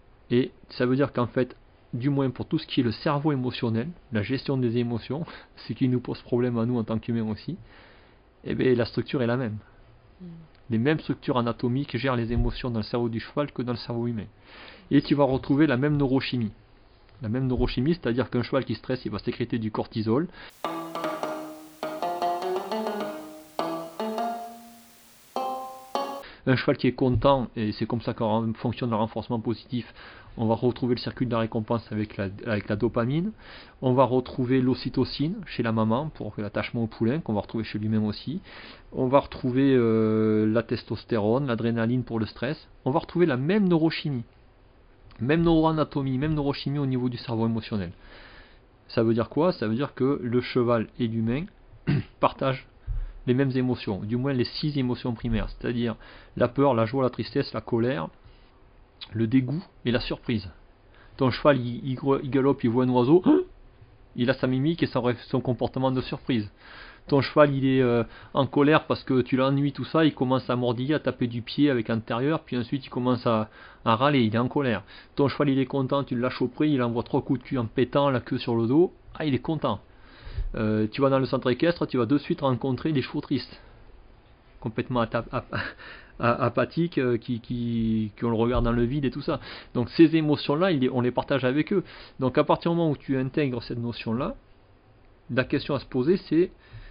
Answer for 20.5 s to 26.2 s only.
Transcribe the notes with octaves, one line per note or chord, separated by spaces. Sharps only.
E3
E3
D#3
D#3
D#3
F3
F3
F#3
G3
A3
G#3
D#3
E3
A3
A#3
C4
C#4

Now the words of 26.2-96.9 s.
Un cheval qui est content, et c'est comme ça qu'on fonctionne le renforcement positif, on va retrouver le circuit de la récompense avec la, dopamine. On va retrouver l'ocytocine chez la maman pour l'attachement au poulain, qu'on va retrouver chez lui-même aussi. On va retrouver euh, la testostérone, l'adrénaline pour le stress. On va retrouver la même neurochimie. Même neuroanatomie, même neurochimie au niveau du cerveau émotionnel. Ça veut dire quoi? Ça veut dire que le cheval et l'humain partagent les mêmes émotions, du moins les six émotions primaires, c'est-à-dire la peur, la joie, la tristesse, la colère, le dégoût et la surprise. Ton cheval, il, galope, il voit un oiseau, il a sa mimique et son, son comportement de surprise. Ton cheval, il est euh, en colère parce que tu l'ennuies, tout ça, il commence à mordiller, à taper du pied avec l'intérieur, puis ensuite il commence à, râler, il est en colère. Ton cheval, il est content, tu le lâches au pré, il envoie trois coups de cul en pétant la queue sur le dos, ah, il est content. Euh, tu vas dans le centre équestre, tu vas de suite rencontrer des chevaux tristes, complètement apathiques, euh, qui, qui, qui ont le regard dans le vide et tout ça. Donc ces émotions-là, on les partage avec eux. Donc à partir du moment où tu intègres cette notion-là, la question à se poser, c'est